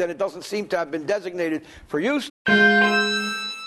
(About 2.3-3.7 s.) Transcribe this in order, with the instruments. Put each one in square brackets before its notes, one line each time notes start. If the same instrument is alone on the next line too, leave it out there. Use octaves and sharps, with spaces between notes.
[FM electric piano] G#3 G6 [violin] F4
[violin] E6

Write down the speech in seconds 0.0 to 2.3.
then it doesn't seem to have been designated for use,